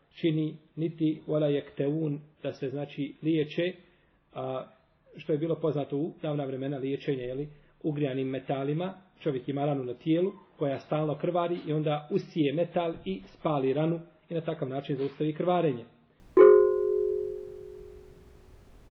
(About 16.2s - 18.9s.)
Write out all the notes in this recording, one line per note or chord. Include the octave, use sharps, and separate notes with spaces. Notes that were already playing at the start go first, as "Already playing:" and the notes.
F#4 G#4 C5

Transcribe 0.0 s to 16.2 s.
čini, niti wala jekteun, da se znači liječe, a, što je bilo poznato u davna vremena liječenja, jeli, ugrijanim metalima, čovjek ima ranu na tijelu, koja stalno krvari i onda usije metal i spali ranu i na takav način zaustavi krvarenje.